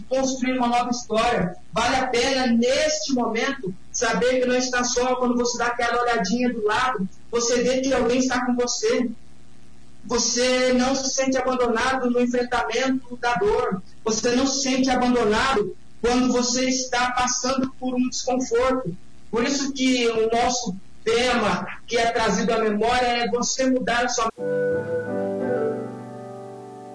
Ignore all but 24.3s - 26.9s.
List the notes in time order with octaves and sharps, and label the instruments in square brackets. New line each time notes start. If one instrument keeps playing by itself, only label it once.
[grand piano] D3 G3 D4 G4 [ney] B4
[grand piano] A2 F3 A3
G3 B3 D4 G4
[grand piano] B2 A3 D4 G4 [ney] C5
[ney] B4
A4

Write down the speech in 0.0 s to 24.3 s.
construir uma nova história, vale a pena, neste momento, saber que não está só quando você dá aquela olhadinha do lado, você vê que alguém está com você. Você não se sente abandonado no enfrentamento da dor. Você não se sente abandonado quando você está passando por um desconforto. Por isso que o nosso tema que é trazido à memória é você mudar sua